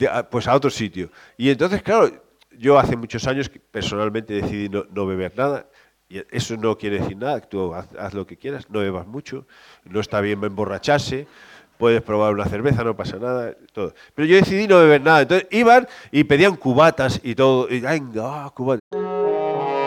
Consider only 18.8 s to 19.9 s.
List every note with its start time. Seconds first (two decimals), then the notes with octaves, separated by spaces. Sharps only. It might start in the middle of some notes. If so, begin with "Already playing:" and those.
18.92 F#3 G#4
19.23 D#3
19.53 C#3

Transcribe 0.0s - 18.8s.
pues a otro sitio. Y entonces, claro, yo hace muchos años personalmente decidí no, beber nada. Y eso no quiere decir nada, tú haz, haz, lo que quieras, no bebas mucho, no está bien emborracharse, puedes probar una cerveza, no pasa nada, todo. Pero yo decidí no beber nada. Entonces iban y pedían cubatas y todo, y venga, ah,